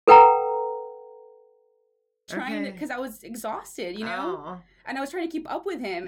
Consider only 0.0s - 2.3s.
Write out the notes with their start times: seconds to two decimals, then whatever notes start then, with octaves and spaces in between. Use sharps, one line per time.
0.08 A4 B4 F#5 G5 A#5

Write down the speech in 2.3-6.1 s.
trying to, because I was exhausted, you know? Oh. And I was trying to keep up with him.